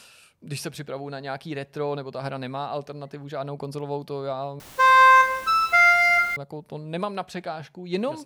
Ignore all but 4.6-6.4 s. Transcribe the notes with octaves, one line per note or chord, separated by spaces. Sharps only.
C5
E6
F5